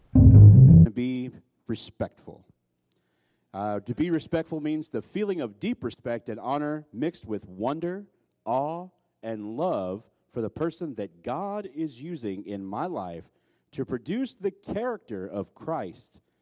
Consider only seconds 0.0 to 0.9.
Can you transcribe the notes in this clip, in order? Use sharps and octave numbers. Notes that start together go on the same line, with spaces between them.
F1 D2 G#2 C4
G#2 D#3 F#3
C3 F#3
F#1 E3